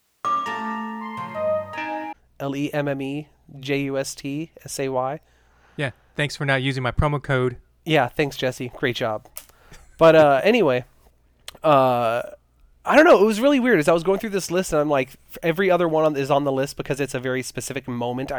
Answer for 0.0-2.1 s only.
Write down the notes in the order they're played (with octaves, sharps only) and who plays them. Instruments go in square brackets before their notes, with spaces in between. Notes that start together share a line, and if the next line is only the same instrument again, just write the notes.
[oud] C#4 [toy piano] D6
[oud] A3 F4 G4 [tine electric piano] A5 A#5
[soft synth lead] C6
[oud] C#3 F3
[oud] G2 [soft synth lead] D#5
[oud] C4 [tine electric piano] D#4 A#5 [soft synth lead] G#5